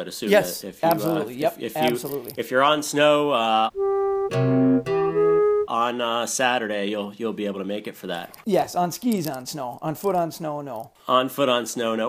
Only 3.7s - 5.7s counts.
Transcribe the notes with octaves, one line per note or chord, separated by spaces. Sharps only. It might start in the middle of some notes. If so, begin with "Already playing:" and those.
G4
C3 F#3 A#4
E3 G4
G#4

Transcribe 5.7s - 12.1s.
on uh, Saturday, you'll you'll be able to make it for that. Yes, on skis on snow, on foot on snow, no. On foot on snow, no.